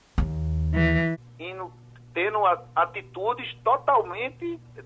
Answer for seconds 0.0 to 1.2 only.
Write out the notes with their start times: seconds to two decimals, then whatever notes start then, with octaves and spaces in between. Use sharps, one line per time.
0.18 D#2
0.74 E3